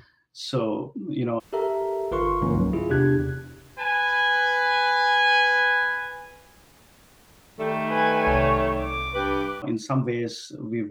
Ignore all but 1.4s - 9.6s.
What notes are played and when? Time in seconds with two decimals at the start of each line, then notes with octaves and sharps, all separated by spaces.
1.53 G4 A4 A#4 E5 A#5
2.11 G1 F4 A#4 B4 C6 C#6
2.42 G#2 D3 F3 A#3 C#4
2.54 C#2 F#3
2.73 E4 F4 G#4
2.90 E2 C3 D4 G4 F#6 G#6
3.79 B4 G#5
7.59 D#3 G3 A3
7.89 B4 G#5
8.27 C2 C#5
8.82 D6
9.14 G2 G4 B4